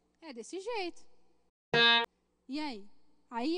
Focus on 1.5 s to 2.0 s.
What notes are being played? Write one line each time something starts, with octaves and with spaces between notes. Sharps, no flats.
A#3